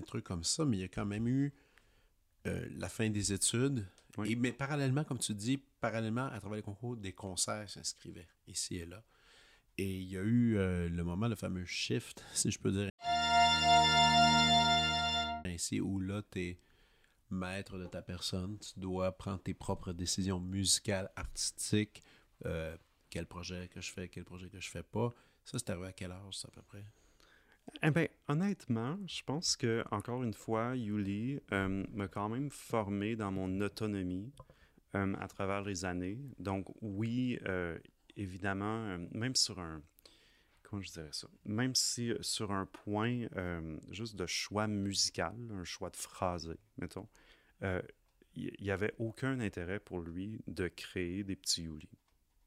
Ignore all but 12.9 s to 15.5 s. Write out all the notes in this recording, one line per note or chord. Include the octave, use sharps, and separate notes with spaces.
D#2 F5 A#5 F6 A6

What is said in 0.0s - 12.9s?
de trucs comme ça, mais il y a quand même eu euh, la fin des études. Oui. Et, mais parallèlement, comme tu dis, parallèlement, à travers les concours, des concerts s'inscrivaient ici et là. Et il y a eu euh, le moment, le fameux shift, si je peux dire